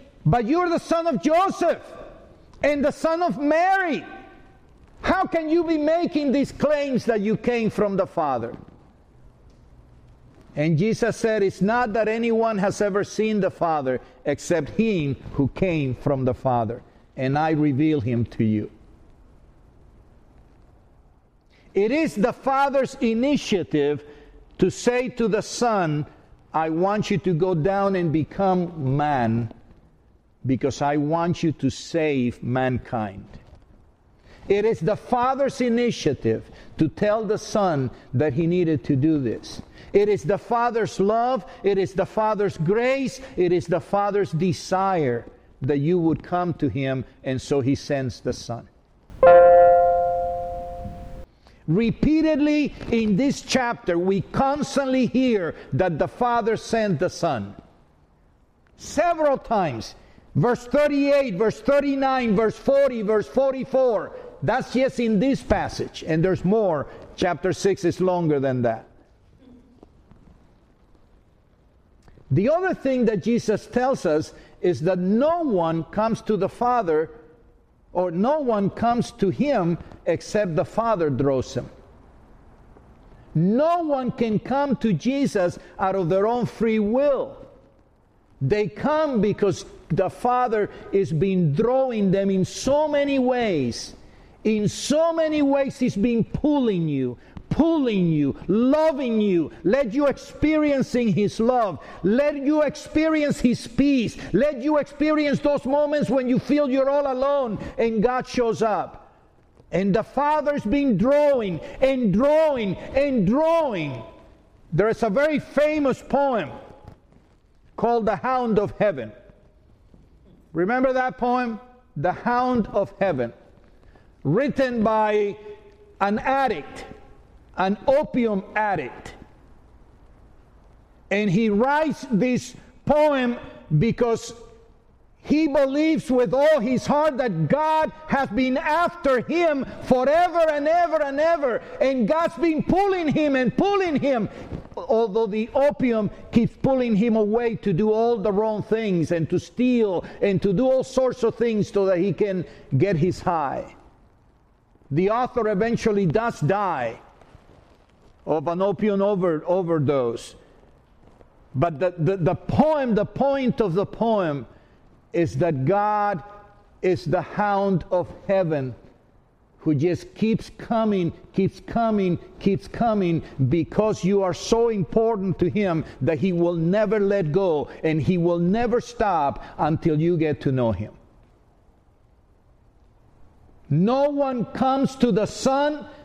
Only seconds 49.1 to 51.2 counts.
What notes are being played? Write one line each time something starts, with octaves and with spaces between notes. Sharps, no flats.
C5 F5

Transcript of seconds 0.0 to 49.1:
But you're the son of Joseph and the son of Mary. How can you be making these claims that you came from the Father? And Jesus said, It's not that anyone has ever seen the Father except him who came from the Father, and I reveal him to you. It is the Father's initiative to say to the Son, I want you to go down and become man because I want you to save mankind. It is the Father's initiative to tell the Son that he needed to do this. It is the Father's love, it is the Father's grace, it is the Father's desire that you would come to him, and so he sends the Son.